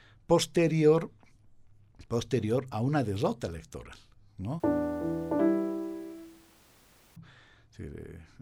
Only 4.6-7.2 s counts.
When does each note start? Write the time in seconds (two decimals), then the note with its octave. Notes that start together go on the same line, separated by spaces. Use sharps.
4.63 E2 D4
5.01 E3
5.31 D4
5.39 G3 E4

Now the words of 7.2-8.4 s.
Eh,